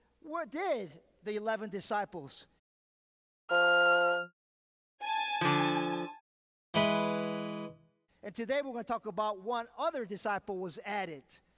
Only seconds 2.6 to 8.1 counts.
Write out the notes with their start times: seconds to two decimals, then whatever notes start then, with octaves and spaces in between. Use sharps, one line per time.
3.51 F3 F6
5.01 G#5 A5
5.41 D3 F3
6.74 E3 G#3 B4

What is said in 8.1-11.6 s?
And today we're going to talk about one other disciple was added.